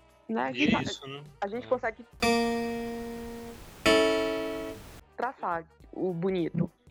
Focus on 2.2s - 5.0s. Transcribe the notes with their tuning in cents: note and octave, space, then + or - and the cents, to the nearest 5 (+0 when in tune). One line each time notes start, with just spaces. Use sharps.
A#3 +0 D6 +0
C#4 -5 E4 -25 A4 +0